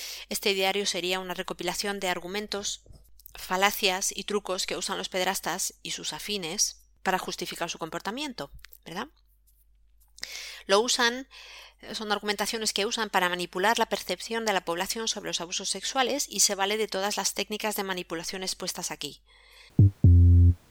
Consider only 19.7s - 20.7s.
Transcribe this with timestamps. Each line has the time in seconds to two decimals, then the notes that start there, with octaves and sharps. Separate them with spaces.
19.79 G2
20.04 F2